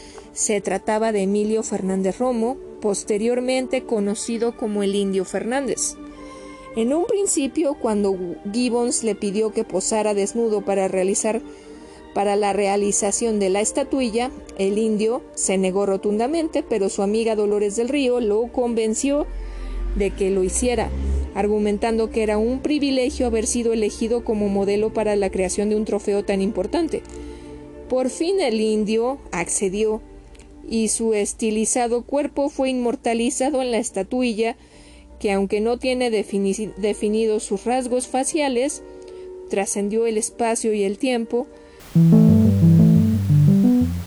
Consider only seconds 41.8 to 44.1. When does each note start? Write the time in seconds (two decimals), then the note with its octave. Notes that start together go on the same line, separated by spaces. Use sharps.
41.95 E3
42.12 A3
42.29 G2
42.45 G2
42.62 E3
42.79 A3
42.96 G2
43.13 G2
43.30 D3
43.48 G3
43.64 B3
43.81 F2